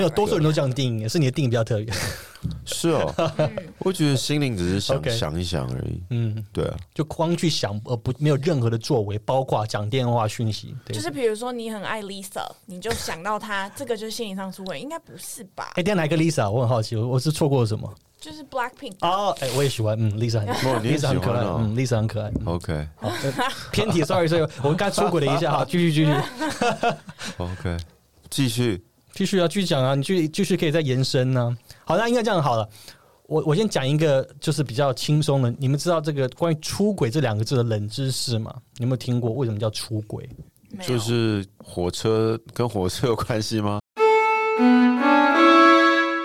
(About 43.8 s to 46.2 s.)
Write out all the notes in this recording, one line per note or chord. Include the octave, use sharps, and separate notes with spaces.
A4
B3
C#4 D4
E4 C#5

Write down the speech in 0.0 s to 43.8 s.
没有，多数人都这样定义，是你的定义比较特别。是哦，我觉得心灵只是想想一想而已。嗯，对啊，就光去想，而不没有任何的作为，包括讲电话讯息。对就是比如说你很爱 Lisa，你就想到她，这个就是心灵上出轨，应该不是吧？哎，等一下哪一个 Lisa？我很好奇，我我是错过了什么？就是 Blackpink 哦，哎，我也喜欢，嗯，Lisa 很，Lisa 很可爱，哦嗯，Lisa 很可爱。嗯 OK 好，呃 偏题，sorry，sorry，我们刚出轨了一下，好，继续继续 OK，继续。继续啊，继续讲啊，你继继续可以再延伸呢、好，那应该这样好了。我我先讲一个就是比较轻松的，你们知道这个关于出轨这两个字的冷知识吗？你有没有听过？为什么叫出轨？就是火车跟火车有关系吗？